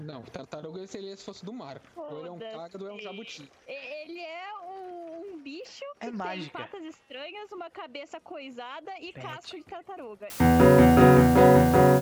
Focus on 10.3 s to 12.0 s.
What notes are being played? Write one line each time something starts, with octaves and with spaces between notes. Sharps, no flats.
E2
C#3 F#3 B3
E2
C#3 F#3 B3
E2
C#3 F#3 B3
E2
C#3 F#3 B3